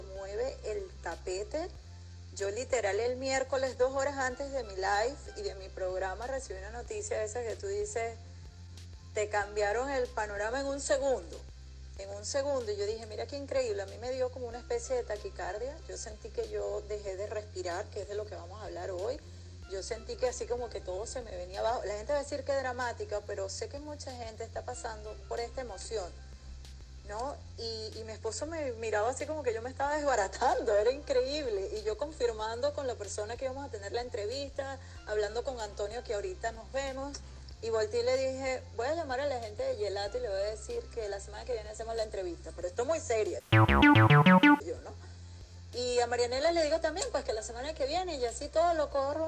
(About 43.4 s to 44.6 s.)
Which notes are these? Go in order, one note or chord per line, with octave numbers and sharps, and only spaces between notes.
A2
C#2
D4
A2
D3
F#3
D4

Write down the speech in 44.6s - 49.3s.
yo, ¿no? Y a Marianela le digo también, pues que la semana que viene, y así todo lo corro